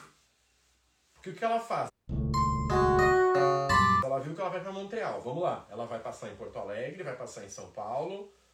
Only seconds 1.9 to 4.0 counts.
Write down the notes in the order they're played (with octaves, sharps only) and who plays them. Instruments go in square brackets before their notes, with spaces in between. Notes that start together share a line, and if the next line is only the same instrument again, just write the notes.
[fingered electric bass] D#1 C#2 A2
[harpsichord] C6
[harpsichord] G#3 [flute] F#4
[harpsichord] D#5
C#3
[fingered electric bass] F#2 A#2 G3 [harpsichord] A5 B5 C6 [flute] D6